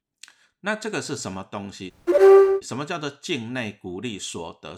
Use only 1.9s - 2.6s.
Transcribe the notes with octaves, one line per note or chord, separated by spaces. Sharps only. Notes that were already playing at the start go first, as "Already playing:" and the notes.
F4
D5
G4